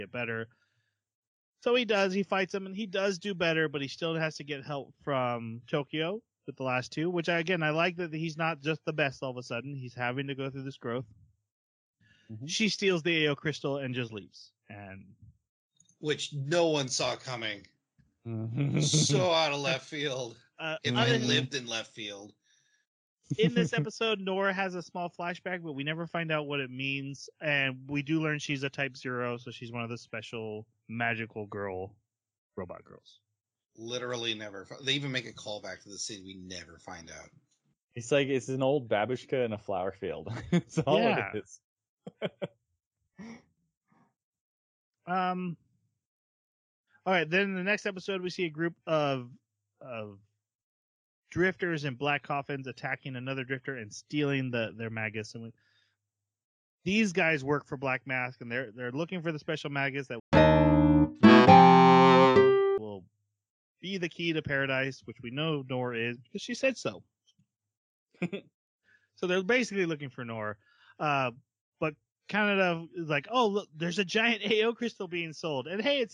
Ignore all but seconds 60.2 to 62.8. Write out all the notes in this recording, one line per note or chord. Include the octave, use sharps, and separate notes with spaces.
D#2 D4 D#5
B2 A3 E4
C3 F3 G5 G#5
G4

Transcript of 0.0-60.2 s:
get better. So he does. He fights them and he does do better, but he still has to get help from Tokyo with the last two, which I, again, I like that he's not just the best all of a sudden. He's having to go through this growth. Mhm. She steals the AO crystal and just leaves. And Which no one saw coming. So out of left field. uh, If I than- lived in left field, in this episode, Noir has a small flashback, but we never find out what it means. And we do learn she's a Type Zero, so she's one of the special magical girl robot girls. literally never. They even make a callback to the scene. We never find out. It's like it's an old babushka in a flower field. That's all Yeah. it is. Um. All right. Then in the next episode, we see a group of of drifters in black coffins attacking another drifter and stealing the their magus. And we, these guys work for Black Mask, and they're they're looking for the special magus that